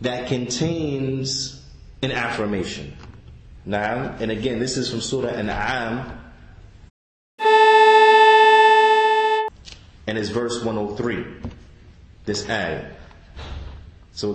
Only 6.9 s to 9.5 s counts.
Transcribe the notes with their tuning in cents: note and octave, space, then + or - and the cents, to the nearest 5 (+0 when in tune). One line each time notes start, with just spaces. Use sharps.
A4 -30 A5 +0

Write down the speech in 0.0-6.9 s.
that contains an affirmation. Now, and again, this is from Surah An'am,